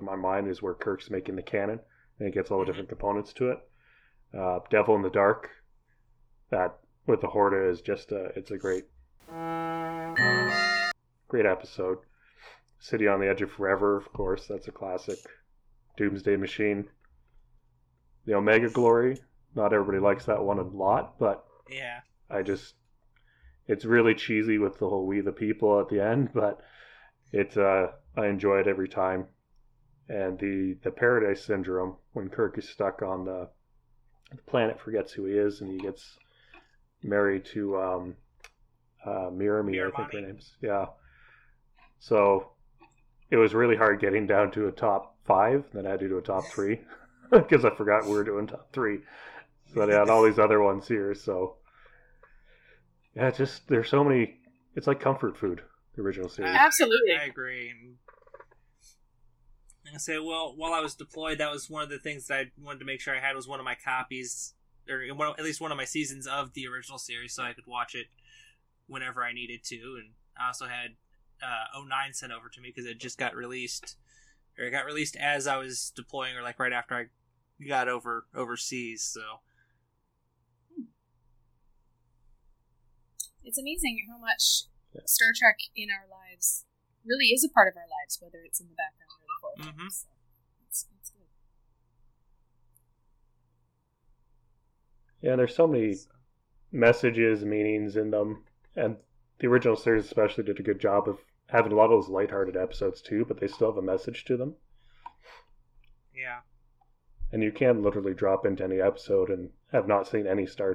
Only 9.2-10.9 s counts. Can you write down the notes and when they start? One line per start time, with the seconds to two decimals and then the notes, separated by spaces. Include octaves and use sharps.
9.33 E3
10.16 B2 F#3 G#3 A6 A#6
10.50 F5 D#6 F6